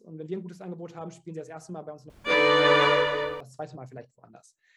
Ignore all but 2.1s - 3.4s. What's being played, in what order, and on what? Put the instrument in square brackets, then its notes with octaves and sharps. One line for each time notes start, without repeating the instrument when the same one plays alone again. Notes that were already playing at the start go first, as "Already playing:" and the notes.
[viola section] D3 D#4 B4 D5